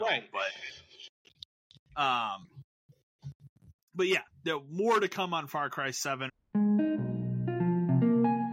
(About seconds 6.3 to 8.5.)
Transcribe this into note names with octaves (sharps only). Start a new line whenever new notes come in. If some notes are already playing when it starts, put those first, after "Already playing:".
G#3
D#4
B1
F4
F3
C3
A#3
G#5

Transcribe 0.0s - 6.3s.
Right. but um but yeah, the more to come on Far Cry 7